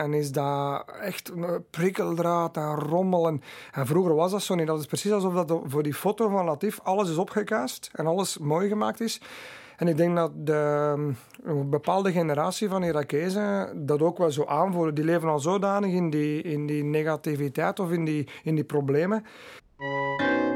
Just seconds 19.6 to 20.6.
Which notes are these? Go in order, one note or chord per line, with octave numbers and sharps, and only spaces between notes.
C#3 B5
B2 C#4 D#4 C5 G6 A6